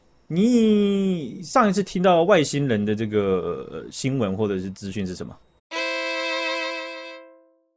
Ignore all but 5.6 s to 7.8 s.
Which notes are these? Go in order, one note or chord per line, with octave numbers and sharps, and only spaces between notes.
E4 C5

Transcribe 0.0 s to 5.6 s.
你上一次听到外星人的这个新闻或者是资讯是什么